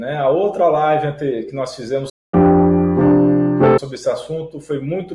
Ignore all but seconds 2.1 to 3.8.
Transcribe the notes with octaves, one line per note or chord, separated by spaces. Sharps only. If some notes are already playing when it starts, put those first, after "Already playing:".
F2 F3 D4 G4
C3 F3 D4
C3 A3 C4 A4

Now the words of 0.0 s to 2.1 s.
né? A outra live que nós fizemos